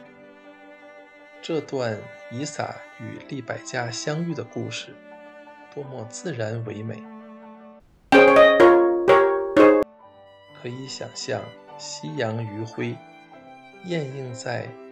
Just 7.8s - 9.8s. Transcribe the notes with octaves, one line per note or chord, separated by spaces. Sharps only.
C#4 G#4 C5 G5
C#5
D#5
F4 A#4 C#5
G4 A#4 C#5
D#4 G#4 C5 C#5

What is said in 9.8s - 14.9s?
可以想象夕阳余晖映映在